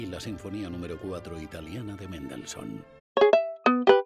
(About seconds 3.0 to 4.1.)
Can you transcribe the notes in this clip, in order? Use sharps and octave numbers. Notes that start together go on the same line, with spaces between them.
G#4 C#5
E5
B3
G4 B4